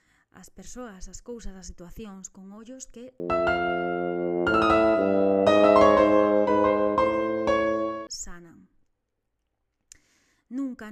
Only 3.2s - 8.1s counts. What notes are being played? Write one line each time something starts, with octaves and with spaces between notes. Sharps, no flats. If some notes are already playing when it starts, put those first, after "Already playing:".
Already playing: F2
E5 E6
F5 F6
A2 F6
E6
D#6
E5 E6
G2
G#2 D#5 D#6
E5 E6
C6
C#5 C#6
G#2 C5 C6
G#2 B4 B5
C5 C6
A2 C5 C6
C#5 C#6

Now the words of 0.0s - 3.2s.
as persoas, as cousas, as situacións, con ollos que